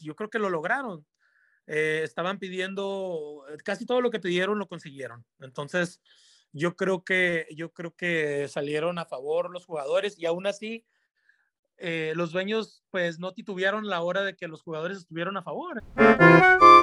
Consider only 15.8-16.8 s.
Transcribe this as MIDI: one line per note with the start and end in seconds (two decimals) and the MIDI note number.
15.98 16.11 49
15.98 16.11 57
15.98 16.11 58
15.98 16.11 60
15.98 16.11 65
15.98 16.11 69
16.19 16.39 48
16.19 16.39 52
16.19 16.39 64
16.19 16.39 65
16.40 16.53 66
16.40 16.53 78
16.60 16.79 44
16.60 16.79 65
16.60 16.79 84
16.60 16.79 86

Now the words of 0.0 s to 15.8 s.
Yo creo que lo lograron. Eh, estaban pidiendo, casi todo lo que pidieron lo consiguieron. Entonces, yo creo que, yo creo que salieron a favor los jugadores y aún así eh, los dueños pues no titubearon la hora de que los jugadores estuvieron a favor.